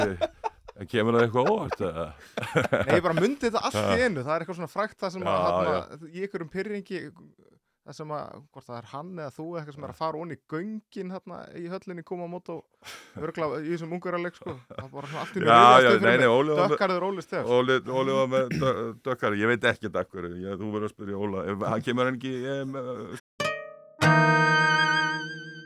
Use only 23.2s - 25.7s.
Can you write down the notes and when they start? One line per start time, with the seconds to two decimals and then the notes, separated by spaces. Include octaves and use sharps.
23.40 D5 D#5
24.02 D#3 E3 A#3 D#4 G6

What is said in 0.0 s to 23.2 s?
það kemur það eitthvað óvart? Nei, ég bara myndi þetta allt í einu. Það er eitthvað svona frækt það sem að Já, hana, í einhverjum pyrringi það sem að, hvort það er hann eða þú eitthvað sem er að fara onni í göngin hérna, í höllinni koma á mót og örgla í þessum ungurarleik sko. það var bara svona allt í með- Dökkarður Óli Stef. Óli, var með dö- dökkari, ég veit ekki dökkari, ég, þú verður að spyrja Óla, hann kemur ekki í